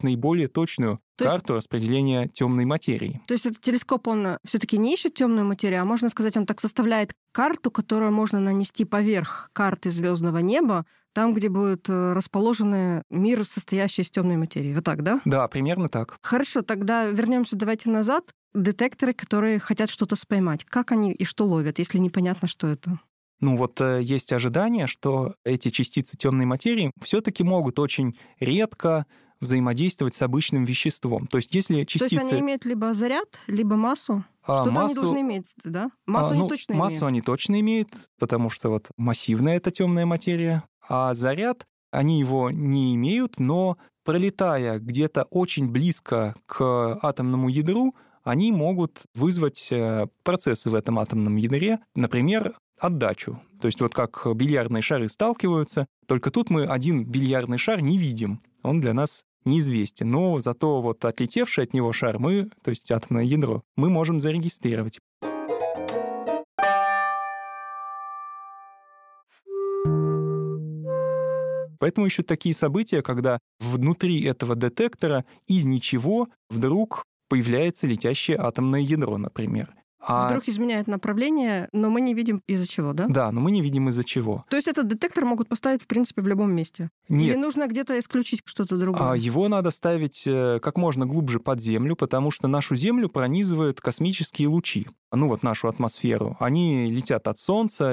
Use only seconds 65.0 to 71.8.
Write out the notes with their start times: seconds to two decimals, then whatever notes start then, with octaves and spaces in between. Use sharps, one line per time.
65.22 C#4 D#4 F4 G4 G#4
65.48 F4 F#4 G#4 A#4 B4 F5
65.60 B4 E5 F#5 G#5
65.75 F2 D#4 G5
65.91 A3 B3 C#4 F#4 G4 A#4
66.26 D4 D#4 G4 A#4 D#5 E5
66.59 D5 G5
69.47 G4
69.85 D#3
70.85 C5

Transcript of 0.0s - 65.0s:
наиболее точную то карту есть, распределения темной материи. То есть этот телескоп, он все-таки не ищет темную материю, а можно сказать, он так составляет карту, которую можно нанести поверх карты звездного неба, там, где будет э, расположен мир, состоящий из темной материи. Вот так, да? Да, примерно так. Хорошо, тогда вернемся давайте назад. Детекторы, которые хотят что-то споймать. Как они и что ловят, если непонятно, что это? Ну вот э, есть ожидание, что эти частицы темной материи все-таки могут очень редко взаимодействовать с обычным веществом. То есть если частицы... То есть они имеют либо заряд, либо массу? А, Что-то массу... они должны иметь, да? Массу а, они ну, точно массу имеют? Массу они точно имеют, потому что вот массивная это темная материя, а заряд они его не имеют, но пролетая где-то очень близко к атомному ядру, они могут вызвать э, процессы в этом атомном ядре, например, отдачу. То есть вот как бильярдные шары сталкиваются, только тут мы один бильярдный шар не видим. Он для нас неизвестен. Но зато вот отлетевший от него шар мы, то есть атомное ядро, мы можем зарегистрировать.